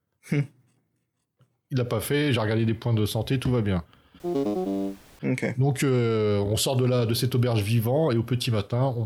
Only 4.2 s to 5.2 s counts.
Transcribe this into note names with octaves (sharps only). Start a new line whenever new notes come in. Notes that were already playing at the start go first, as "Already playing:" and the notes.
F3
C#3
G#2
F#3
G2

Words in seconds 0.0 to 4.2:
Hmm. il l'a pas fait. J'ai regardé des points de santé, tout va bien.